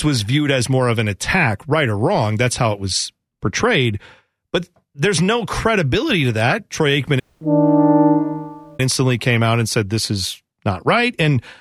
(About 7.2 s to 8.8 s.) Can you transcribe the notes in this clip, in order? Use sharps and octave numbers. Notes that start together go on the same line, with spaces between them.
D#3 D4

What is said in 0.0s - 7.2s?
was viewed as more of an attack, right or wrong. That's how it was portrayed. But there's no credibility to that. Troy Aikman